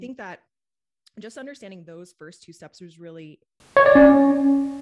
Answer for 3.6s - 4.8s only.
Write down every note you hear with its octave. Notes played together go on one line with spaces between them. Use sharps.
C#5
D5
C#4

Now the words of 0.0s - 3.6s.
I think that just understanding those first two steps was really